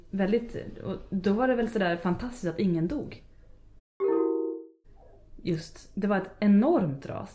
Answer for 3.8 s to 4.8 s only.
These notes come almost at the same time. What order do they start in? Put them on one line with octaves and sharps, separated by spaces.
G4 A#4 E4 A4 F#4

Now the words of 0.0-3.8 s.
Väldigt, och då var det väl sådär fantastiskt att ingen dog.